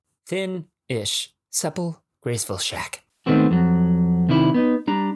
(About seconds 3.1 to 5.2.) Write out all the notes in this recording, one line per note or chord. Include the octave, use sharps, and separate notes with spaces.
D#3 G#3 A3 B3 C4 F#4
F2 F#3
C3 D#3 D4 E4
B3 D#4
G3 D4 A#5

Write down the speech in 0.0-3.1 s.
thin ish, supple, graceful Shaq.